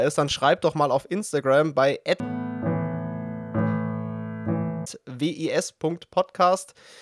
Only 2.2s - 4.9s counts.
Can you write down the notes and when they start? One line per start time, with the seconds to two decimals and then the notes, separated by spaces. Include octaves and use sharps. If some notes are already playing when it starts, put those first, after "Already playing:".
Already playing: A2 E3 B3
2.62 A2 E3
3.54 A2 E3
4.46 A2 E3